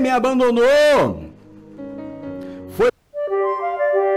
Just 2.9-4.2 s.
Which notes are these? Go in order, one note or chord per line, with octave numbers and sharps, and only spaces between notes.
D5
G4
C6
F5
D5
G4